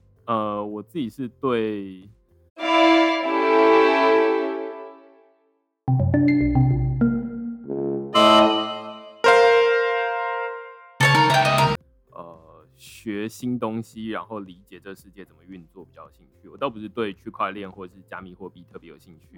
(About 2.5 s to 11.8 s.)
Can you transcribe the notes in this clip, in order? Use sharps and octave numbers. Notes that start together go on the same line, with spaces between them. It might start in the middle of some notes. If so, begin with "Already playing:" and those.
E4 D5 F5
C#4 E4 G4 A4
C3
F#2
D4
C7
B1
C3
A#1
A#3
C#2
A2 D#5 C6 D6 E6 F#7
A#4 C5 F5
C#3 A4 C#5 A5
D#4 A#4
C#2 E5 G5 A#5
D#5
A#4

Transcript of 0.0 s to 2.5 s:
呃，我自己是对